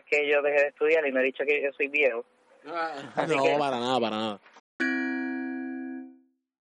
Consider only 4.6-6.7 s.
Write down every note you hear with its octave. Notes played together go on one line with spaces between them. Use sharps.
C4 E4 F#6 G#6 D7